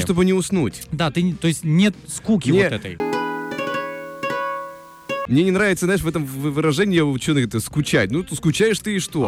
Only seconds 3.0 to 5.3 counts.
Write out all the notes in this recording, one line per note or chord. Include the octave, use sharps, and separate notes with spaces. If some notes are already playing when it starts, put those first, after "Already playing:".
Already playing: E3 B3 D4 G#4
B4
D5
C#5
B4
C#5
C#5
B4
C#5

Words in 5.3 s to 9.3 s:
мне не нравится, знаешь, в этом выражении ученых это скучать. Ну, скучаешь ты и что?